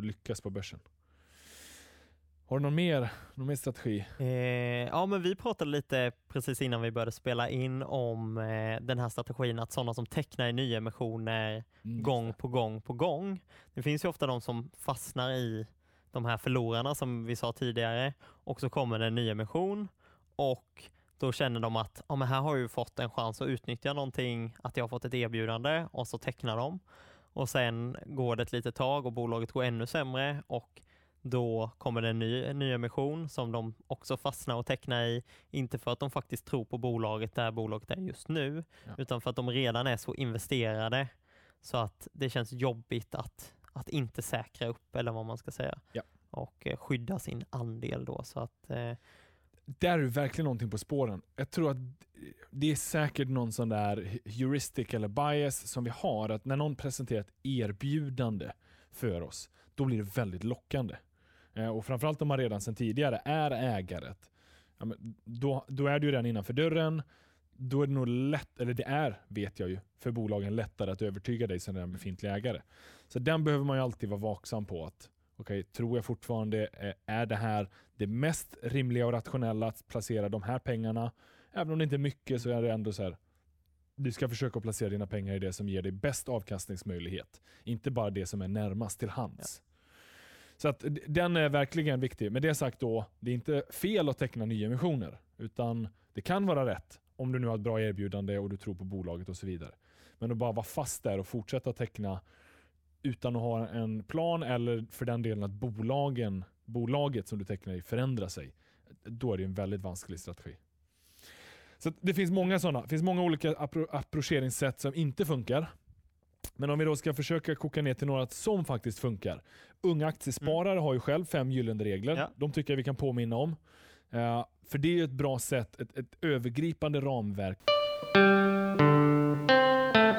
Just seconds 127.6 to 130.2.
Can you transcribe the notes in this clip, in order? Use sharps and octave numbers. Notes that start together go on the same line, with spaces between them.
D5
G3
D3
C4
A3